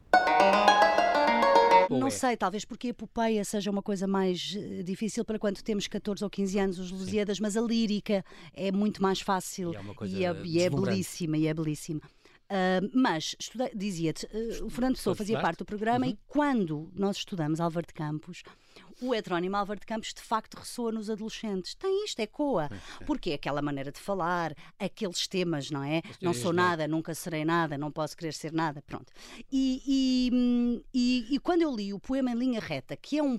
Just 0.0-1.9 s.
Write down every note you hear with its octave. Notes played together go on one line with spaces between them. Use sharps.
F#5
D#3
G3
G#3
G#5
E5
F5
D4
A#3
C#5
A#4
F#3